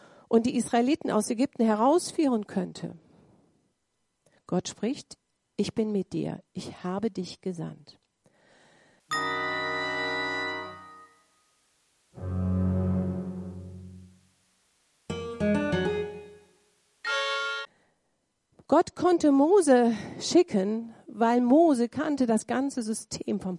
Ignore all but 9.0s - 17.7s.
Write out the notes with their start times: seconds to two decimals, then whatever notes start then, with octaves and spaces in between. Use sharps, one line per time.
9.11 F#2 D#3 D4 A#5 B5 D#6 A#6
12.15 F#2 A2 C#3 F3 F#3
15.10 A#3
15.40 G#3
15.54 D4
15.72 F#3
15.85 G#4
17.05 A4 C#5 F6 A#6